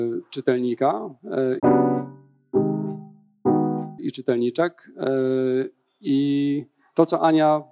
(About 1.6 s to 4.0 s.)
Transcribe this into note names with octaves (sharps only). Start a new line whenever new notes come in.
C#3 F#3 B3 D4 G4
C3 D#3 G#3
D#3 G#3 B3 D#4 F#4